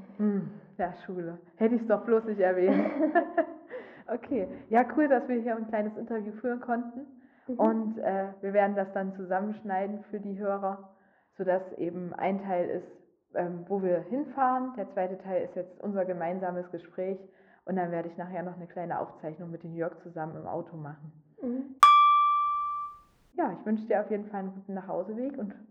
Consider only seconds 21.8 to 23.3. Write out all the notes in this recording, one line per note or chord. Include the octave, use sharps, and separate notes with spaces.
D6